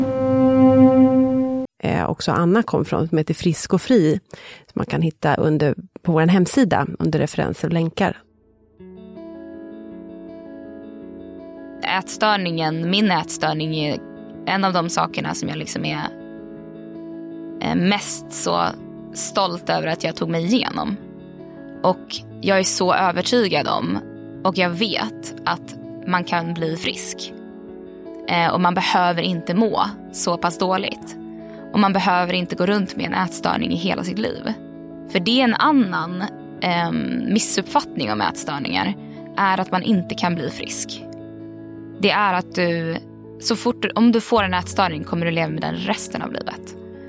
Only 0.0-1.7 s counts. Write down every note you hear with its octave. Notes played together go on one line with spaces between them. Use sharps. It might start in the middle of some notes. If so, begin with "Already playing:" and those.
Already playing: C4